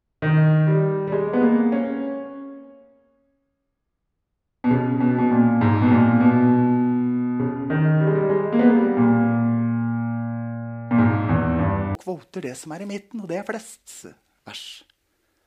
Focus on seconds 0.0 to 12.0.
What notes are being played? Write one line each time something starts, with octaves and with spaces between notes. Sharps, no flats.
D#3
G3
G3
G#3
B3
A#3
C#4
B2
C#3
B2
B2
A#2
G#2
B2
A#2
B2
C#3
D#3
G3
G#3
G3
G#3
A#3
B3
A#3
G3
A#2
A#2
G#2
E2
G2